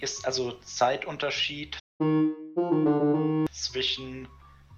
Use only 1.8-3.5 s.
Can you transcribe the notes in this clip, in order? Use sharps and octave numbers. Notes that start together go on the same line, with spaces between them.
D#3
F3
D#3
D3
D3
D#3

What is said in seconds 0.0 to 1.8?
ist also Zeitunterschied